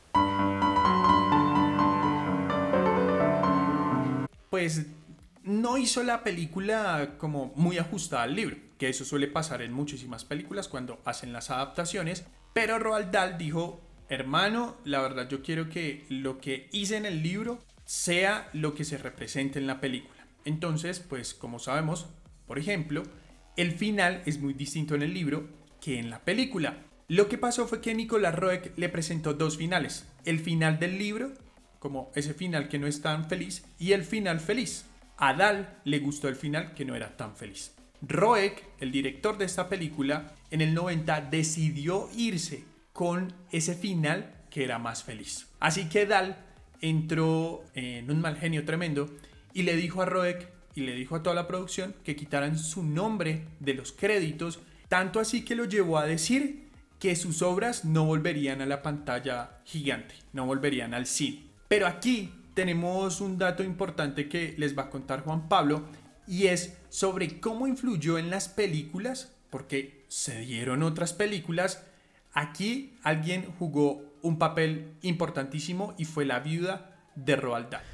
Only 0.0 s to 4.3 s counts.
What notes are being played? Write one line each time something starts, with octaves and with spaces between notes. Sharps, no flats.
G2 B5
G2
G2 B5
B5
F#3 C6
C6
G2 B5
D3 A5
G2 B5
G2 C6
D3 B5
F#2
F#2 D5
F#3 C5
A4
F#2 B4
D5
D3 E5
F#2 C6
D3
C3